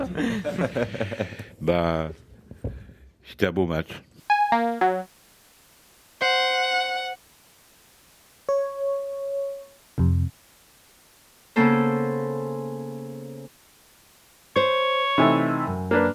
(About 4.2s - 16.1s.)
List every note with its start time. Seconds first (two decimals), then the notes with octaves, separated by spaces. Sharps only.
4.30 G#5
4.52 A#3
4.81 F#3
6.22 C5 F#5
8.49 C#5
9.98 F2 C3
11.56 C#3 A#3 B3 C#4 A4 C5
14.56 C5 C#5
15.18 C3 E3 A3 D#4
15.67 F#2
15.91 A#3 D4 B4